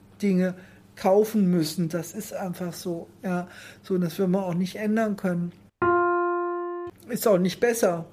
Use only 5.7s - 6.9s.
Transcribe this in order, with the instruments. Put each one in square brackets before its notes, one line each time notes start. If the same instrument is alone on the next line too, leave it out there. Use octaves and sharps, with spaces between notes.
[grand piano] F4